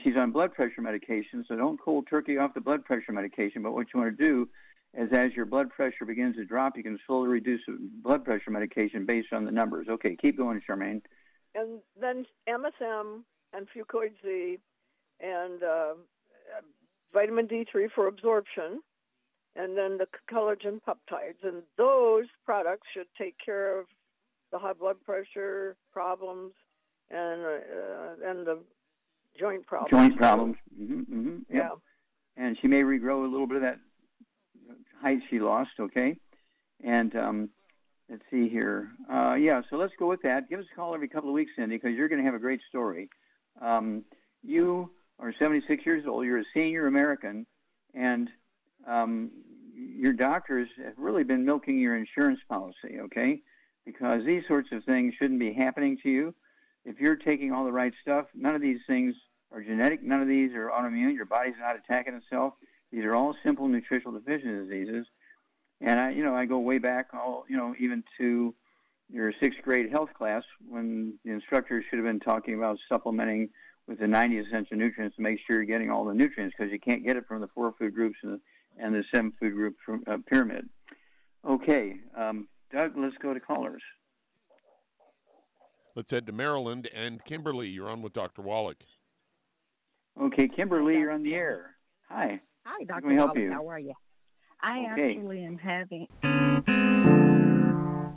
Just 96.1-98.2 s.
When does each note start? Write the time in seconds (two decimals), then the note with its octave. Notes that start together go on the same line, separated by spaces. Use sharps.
96.23 D3 B3 C#4
96.68 G#3 B3 C4
97.04 D3 F3